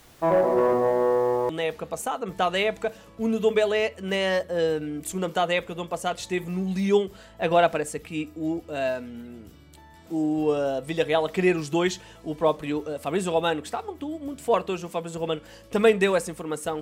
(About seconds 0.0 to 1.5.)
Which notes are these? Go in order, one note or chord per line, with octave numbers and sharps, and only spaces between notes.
E3
F#3
B2
B2
B2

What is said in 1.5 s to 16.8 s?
na época passada, metade da época. O Ndombele, na um, segunda metade da época do ano passado, esteve no Lyon. Agora aparece aqui o... Um, o uh, Villarreal a querer os dois, o próprio uh, Fabrício Romano, que está muito, muito forte hoje, o Fabrício Romano também deu essa informação